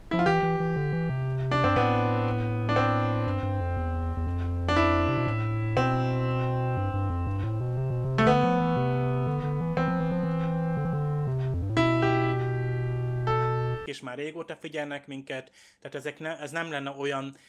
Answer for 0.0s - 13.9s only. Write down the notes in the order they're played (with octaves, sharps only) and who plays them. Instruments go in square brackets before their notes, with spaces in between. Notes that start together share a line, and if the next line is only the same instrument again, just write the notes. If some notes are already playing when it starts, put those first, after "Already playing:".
[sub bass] F3 [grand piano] E4
[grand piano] F4
[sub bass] E3 [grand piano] G4
[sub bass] E3
E3
D3
E3
C3
[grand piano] D4
[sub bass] G2 [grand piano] C4
[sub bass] A2 [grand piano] B3
[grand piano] D4
C4
[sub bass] G2
G2
F2
E2
E2
F2
[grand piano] D4
E4
[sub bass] C3
B2
A2
[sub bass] B2 [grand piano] C4
[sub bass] G2
G2
F2
G2
A2
B2
C3
B2
C3
[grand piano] A3
[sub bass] D3 [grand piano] B3
[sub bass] F3
E3
C3
D3
D3
E3
[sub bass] E3 [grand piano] C4
[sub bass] F3
E3
F3
E3
D3
E3
D3
C3
F2
G2
A2
[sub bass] B2 [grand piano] E4
[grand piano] G4
A4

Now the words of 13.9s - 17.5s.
és már régóta figyelnek minket, tehát ezek ne, ez nem lenne olyan